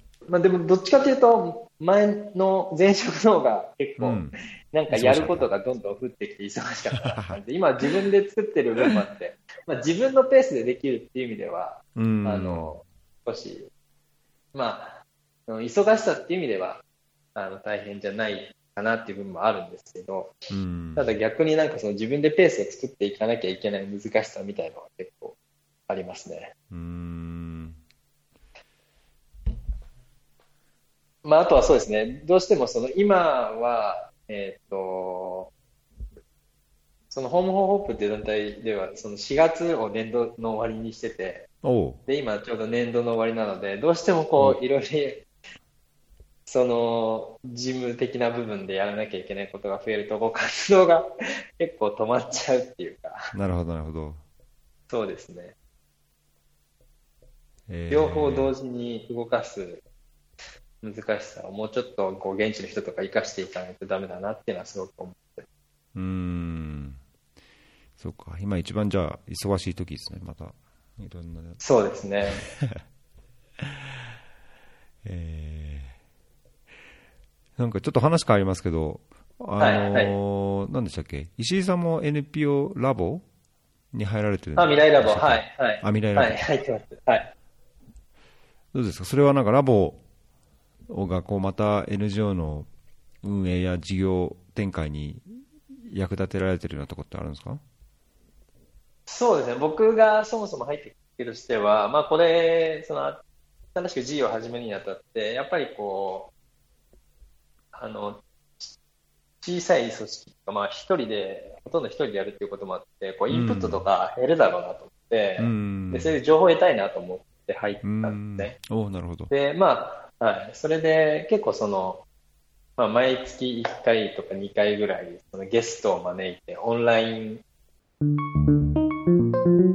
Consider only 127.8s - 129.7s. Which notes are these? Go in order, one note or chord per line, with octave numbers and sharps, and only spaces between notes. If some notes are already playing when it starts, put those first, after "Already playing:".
D3
C#6
D2
D3
D2
D#4
C#6
F3
A#2
C5
F3
F#3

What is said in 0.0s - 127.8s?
う。まあでも、どっちかというと、前の前職の方が結構、うん。なんかやることがどんどん降ってきて忙しかった感じで、今自分で作ってる分もあって、 まあ自分のペースでできるっていう意味では、うん。あの、少し、まあ、忙しさっていう意味では、あの、大変じゃないかなっていう部分もあるんですけど、うん、ただ逆になんかその自分でペースを作っていかなきゃいけない難しさみたいのは結構ありますね。うーん。まあ、あとはそうですね、どうしてもその今は、えっ、と、そのホームホーホープっていう団体では、その4月を年度の終わりにしてて。で、今ちょうど年度の終わりなので、どうしてもこう、いろいろ、その、事務的な部分でやらなきゃいけないことが増えると、こう、活動が結構止まっちゃうっていうか、なるほど、なるほど。そうですね。えー両方同時に動かす難しさをもうちょっとこう現地の人とか生かしていかないとダメだなっていうのはすごく思ってるうーん。そうか。今一番じゃあ、忙しい時ですね、また。いろんな。そうですね。えーなんかちょっと話変わりますけど、あのー何でしたっけ？石井さんも NPO ラボ に入られてるんあ、未来ラボ、はい、はい。あ未来ラボはい、入ってます。はい。どうですか？それはなんかラボ がこうまた NGO の 運営や事業展開に役立てられてるようなところってあるんですか？そうですね。僕がそもそも入ってきてとしては、まあこれ、その、新しく事業を始めるにあたって、やっぱりこう、あの、小さい組織とか、まあ一人で、ほとんど一人でやるっていうこともあって、こう、インプットとか減るだろうなと思って、うん。で、それで情報を得たいなと思って入ったうんんですね。おなるほど。で、まあ、はい。それで結構その、まあ、毎月1回とか2回ぐらい、そのゲストを招いて、オンライン